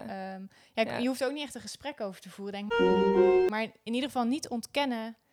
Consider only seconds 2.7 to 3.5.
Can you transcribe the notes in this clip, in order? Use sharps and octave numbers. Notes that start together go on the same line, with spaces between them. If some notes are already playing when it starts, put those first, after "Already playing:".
Already playing: A#4
F#3
G3
F#4 C5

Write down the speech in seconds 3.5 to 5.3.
Maar in ieder geval niet ontkennen.